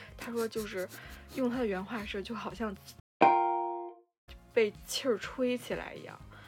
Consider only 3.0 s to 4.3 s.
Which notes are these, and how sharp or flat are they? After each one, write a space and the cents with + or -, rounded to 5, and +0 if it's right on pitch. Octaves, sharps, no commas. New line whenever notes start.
F4 +0 A#4 +0 G5 +0